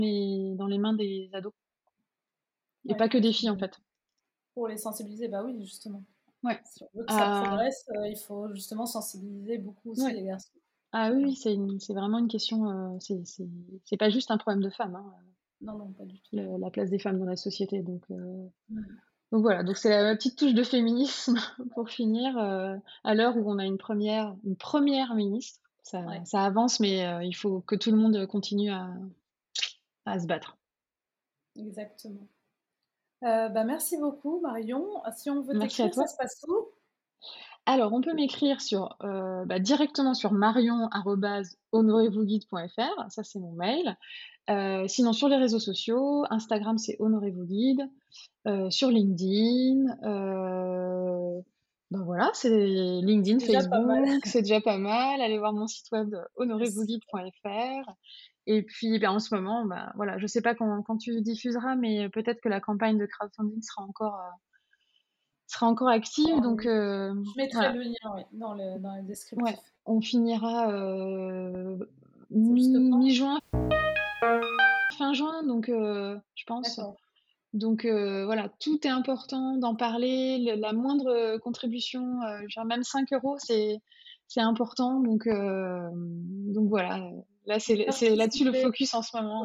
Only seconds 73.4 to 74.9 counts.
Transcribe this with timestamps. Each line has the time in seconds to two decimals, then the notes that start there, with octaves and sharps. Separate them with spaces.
73.53 B1
73.71 D#5
73.96 G#5
74.22 A#3
74.42 D#6
74.59 G5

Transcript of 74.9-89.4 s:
fin juin, donc je pense. Donc euh, voilà, tout est important d'en parler. la moindre contribution, euh, genre même 5 euros, c'est c'est important. Donc euh, donc voilà, là c'est là-dessus le focus en ce moment.